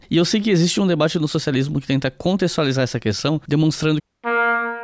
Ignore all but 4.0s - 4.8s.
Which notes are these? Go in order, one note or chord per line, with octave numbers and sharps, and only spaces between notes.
A#3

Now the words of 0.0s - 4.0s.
E eu sei que existe um debate no socialismo que tenta contextualizar essa questão, demonstrando